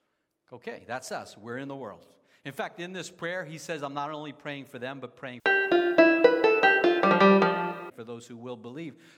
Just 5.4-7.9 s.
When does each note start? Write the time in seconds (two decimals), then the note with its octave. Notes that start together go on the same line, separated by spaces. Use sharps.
5.46 G4
5.72 F4
5.98 E4
6.24 B4
6.44 A4
6.63 G4
6.84 F4
7.03 G3
7.11 F3
7.20 G3
7.42 F3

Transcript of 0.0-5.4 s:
Okay, that's us. We're in the world. In fact, in this prayer, he says, I'm not only praying for them, but praying